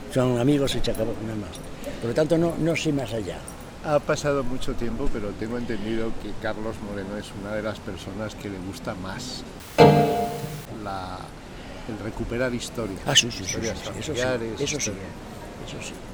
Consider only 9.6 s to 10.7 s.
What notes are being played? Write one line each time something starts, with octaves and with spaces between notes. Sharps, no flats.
D3 G#3 A#3 D4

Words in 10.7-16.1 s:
la, el recuperar historias. Ah, sí, sí, historias sí, eso sí, familiares, eso sí, historias. eso sí.